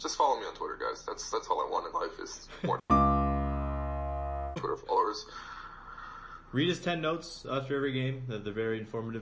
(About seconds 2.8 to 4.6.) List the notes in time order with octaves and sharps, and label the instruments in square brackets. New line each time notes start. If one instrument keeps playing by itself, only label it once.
[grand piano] C#2 D6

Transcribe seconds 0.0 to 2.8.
just follow me on Twitter, guys. That's that's all I want in life is more